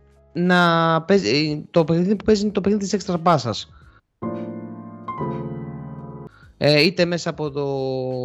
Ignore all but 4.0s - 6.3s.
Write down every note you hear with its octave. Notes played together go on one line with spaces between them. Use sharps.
A2 F3 A#3 D4 C6
C6
D#2 C#3 F3 A3 B5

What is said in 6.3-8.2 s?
Ε, είτε μέσα από, το,